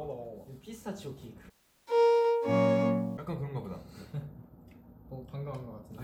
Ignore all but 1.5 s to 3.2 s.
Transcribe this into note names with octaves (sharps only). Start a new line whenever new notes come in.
A#4
A#2 F#3 A#3 C#4 C#5